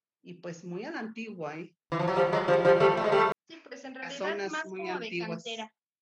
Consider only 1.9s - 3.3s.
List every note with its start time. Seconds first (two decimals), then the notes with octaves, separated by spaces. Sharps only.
1.92 E3
1.99 F3
2.08 F#3
2.16 F3 G3
2.33 F#3 G#3
2.48 F3 G3
2.65 F3 G3
2.80 G3 A3
2.97 A3
3.04 G#3
3.12 G3 A3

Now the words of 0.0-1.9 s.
y pues muy a la antigua. ¿eh?